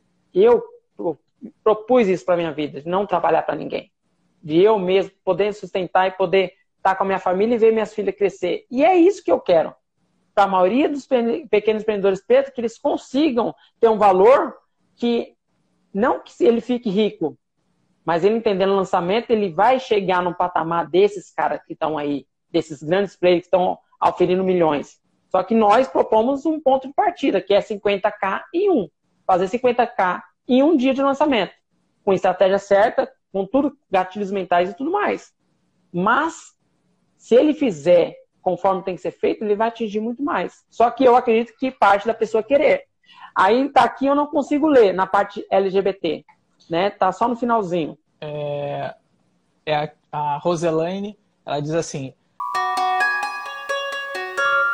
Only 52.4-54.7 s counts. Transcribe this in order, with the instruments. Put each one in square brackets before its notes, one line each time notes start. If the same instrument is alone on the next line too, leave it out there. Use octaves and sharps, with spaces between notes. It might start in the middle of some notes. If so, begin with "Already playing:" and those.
Already playing: [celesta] B5 C#6 D6
[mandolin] F#4 [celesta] D6
[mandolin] F#4
G#5
G#5
C#5
C#5
C#5
F#4
[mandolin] C#5 [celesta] F6
[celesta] D6
F6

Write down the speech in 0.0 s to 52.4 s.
Eu propus isso para minha vida, de não trabalhar para ninguém. De eu mesmo poder sustentar e poder estar com a minha família e ver minhas filhas crescer. E é isso que eu quero para a maioria dos pequenos empreendedores pretos que eles consigam ter um valor que não que ele fique rico, mas ele entendendo o lançamento, ele vai chegar no patamar desses caras que estão aí, desses grandes players que estão oferindo milhões. Só que nós propomos um ponto de partida, que é 50k em um. Fazer 50k em um dia de lançamento. Com estratégia certa, com tudo, gatilhos mentais e tudo mais. Mas, se ele fizer conforme tem que ser feito, ele vai atingir muito mais. Só que eu acredito que parte da pessoa querer. Aí tá aqui eu não consigo ler na parte LGBT, né? Tá só no finalzinho. É, é a, a Roselaine, ela diz assim: